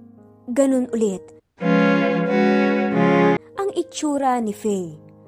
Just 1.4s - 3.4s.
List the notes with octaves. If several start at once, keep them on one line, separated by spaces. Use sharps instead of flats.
F3 G#3 C#4 F4 B4
G#3 C#4 F#4 B4
C#3 F3 G#3 C#4 F4